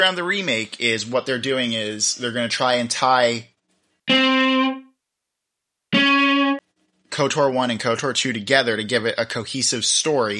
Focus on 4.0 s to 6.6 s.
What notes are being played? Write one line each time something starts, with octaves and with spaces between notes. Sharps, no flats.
C4
C#4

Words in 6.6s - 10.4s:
KOTOR 1 and KOTOR 2 together to give it a cohesive story.